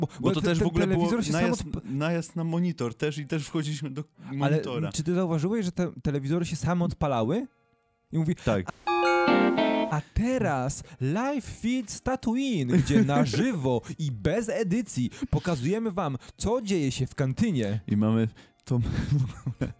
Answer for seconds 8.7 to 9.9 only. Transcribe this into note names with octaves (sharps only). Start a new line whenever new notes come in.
F4 G#5 D6
C5 F6 C#7
G3 A#3 C4 D4 F4
A3 D#4 E5